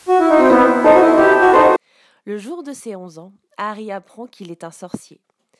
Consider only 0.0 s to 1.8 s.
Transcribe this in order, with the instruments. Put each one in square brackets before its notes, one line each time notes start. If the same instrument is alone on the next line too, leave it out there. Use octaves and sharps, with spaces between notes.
[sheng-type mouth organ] F#4
E4
D#4
C4
[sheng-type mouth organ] B3 [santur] E4
[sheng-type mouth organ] D#4 [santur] A4 C5 D#5
[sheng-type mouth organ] F#4
E4
[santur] E4 [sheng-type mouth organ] G4
[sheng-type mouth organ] F#4
[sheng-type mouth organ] D#4 [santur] A4 C5 D#5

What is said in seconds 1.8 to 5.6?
Le jour de ses onze ans, Harry apprend qu'il est un sorcier.